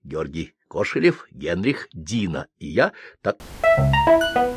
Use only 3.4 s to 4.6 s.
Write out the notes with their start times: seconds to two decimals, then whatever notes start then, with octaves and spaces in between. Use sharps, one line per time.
3.64 E5
3.77 C#2
3.93 A#5
4.07 E4
4.21 F#6
4.36 B3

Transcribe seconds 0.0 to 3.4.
Георгий Кошелев, Генрих, Дина и я так